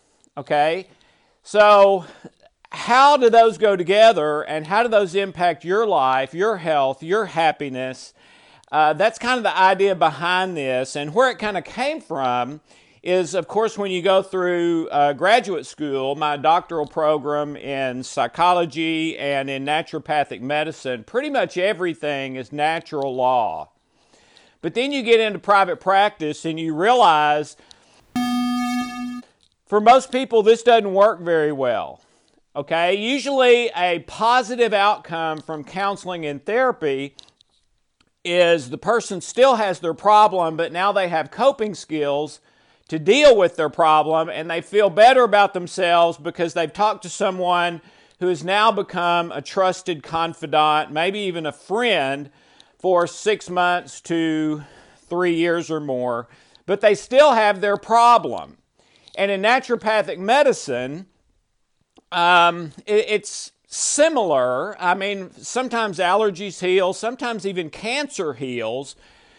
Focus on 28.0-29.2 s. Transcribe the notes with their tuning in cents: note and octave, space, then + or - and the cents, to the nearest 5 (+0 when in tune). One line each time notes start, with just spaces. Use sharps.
B3 -10